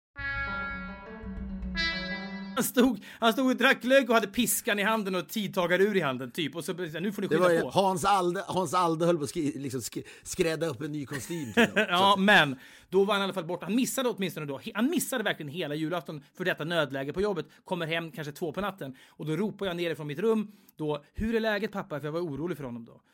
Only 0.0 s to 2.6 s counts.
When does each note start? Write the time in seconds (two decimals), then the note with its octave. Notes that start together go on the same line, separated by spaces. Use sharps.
0.17 A2 C#4
0.35 E3
0.47 G3
0.53 F#3
0.70 F#3
0.88 G3
1.06 A3
1.23 G3
1.37 G3
1.49 F#3
1.62 F#3
1.76 E3 E4
1.93 F#3
2.11 G3